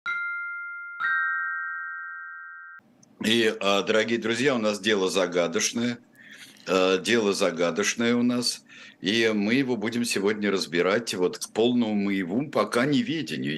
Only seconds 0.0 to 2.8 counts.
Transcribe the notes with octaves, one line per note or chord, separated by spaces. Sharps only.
F6 C7
E6 F6 G6 A#6